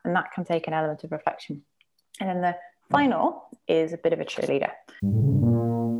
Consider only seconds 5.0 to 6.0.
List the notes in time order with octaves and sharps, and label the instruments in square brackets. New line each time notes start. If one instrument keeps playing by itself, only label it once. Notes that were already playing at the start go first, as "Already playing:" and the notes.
[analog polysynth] G2
A2
C#3
G2
A#2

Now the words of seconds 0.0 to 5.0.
And that can take an element of reflection. And then the final is a bit of a cheerleader.